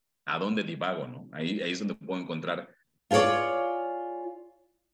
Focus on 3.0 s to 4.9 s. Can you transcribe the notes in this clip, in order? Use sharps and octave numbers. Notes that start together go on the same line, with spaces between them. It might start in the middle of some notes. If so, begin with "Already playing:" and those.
F4 G#4 B4 C#5 D5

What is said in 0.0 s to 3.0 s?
¿a dónde divago, no? Ahí, ahí es donde puedo encontrar